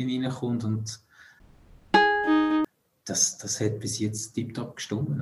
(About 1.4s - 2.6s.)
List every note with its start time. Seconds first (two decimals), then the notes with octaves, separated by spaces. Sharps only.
1.94 G#4
2.25 D#4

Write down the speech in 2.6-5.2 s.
das, das hat bis jetzt tiptop gestimmt.